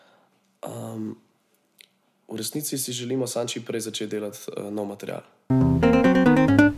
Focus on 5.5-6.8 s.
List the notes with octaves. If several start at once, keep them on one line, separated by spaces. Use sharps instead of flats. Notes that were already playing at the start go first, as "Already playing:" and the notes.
Already playing: C3
E2
A#3 C4
C4
F#3 C4
C4
D#3 B3
C4
G#2 C#4
D4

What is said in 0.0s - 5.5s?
Um, v resnici si želimo sam čim prej začeti delati uh, nov material.